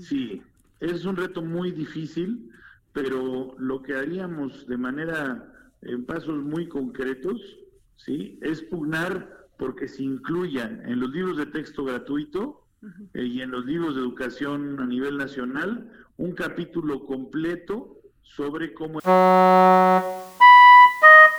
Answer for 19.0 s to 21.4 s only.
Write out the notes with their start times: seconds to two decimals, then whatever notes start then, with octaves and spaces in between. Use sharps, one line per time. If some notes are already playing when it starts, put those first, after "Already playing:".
19.06 F#3
20.41 B5
21.03 D#5